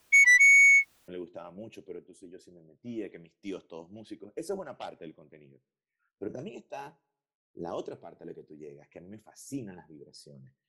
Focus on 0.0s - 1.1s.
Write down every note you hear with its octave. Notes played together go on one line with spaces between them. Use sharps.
C#7
B6
C#7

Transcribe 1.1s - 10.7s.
le gustaba mucho, pero entonces yo sí me metía, que mis tíos todos músicos, esa es una parte del contenido. Pero también está la otra parte a la que tú llegas, que a mí me fascinan las vibraciones,